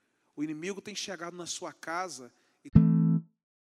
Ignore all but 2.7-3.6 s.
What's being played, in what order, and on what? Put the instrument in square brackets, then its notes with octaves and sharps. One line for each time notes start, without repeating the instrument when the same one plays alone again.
[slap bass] E3 A3 C4